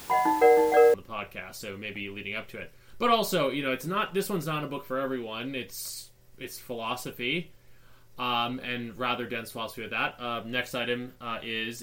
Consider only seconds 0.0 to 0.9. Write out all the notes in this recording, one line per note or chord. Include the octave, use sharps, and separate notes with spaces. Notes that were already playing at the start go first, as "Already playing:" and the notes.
D#5 F#5 B5
D#4
A#4 D5 F#5
D#4
A#4 D5 F#5